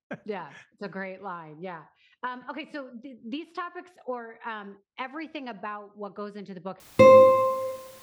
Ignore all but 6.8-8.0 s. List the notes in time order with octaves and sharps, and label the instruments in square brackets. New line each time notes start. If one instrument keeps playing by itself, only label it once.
[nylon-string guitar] C5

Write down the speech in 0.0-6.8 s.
Yeah, it's a great line. Yeah. Um, okay, so th- these topics or um, everything about what goes into the book